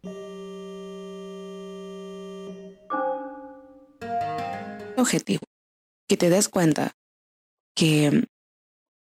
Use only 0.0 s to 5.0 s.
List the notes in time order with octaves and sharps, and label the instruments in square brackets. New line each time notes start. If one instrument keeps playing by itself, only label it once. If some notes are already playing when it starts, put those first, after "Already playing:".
[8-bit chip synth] F#3 G4 D#5
[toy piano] C#4 D4 C5 D6
[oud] A#3
D#3
C4
G#3
G#3